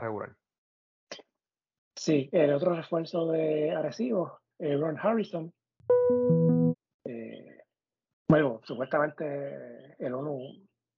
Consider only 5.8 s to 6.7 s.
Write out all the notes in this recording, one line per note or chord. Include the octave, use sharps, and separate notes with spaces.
B4
B3
E3
B3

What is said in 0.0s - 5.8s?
regular. Sí, el otro refuerzo de Arecibo, Ron Harrison.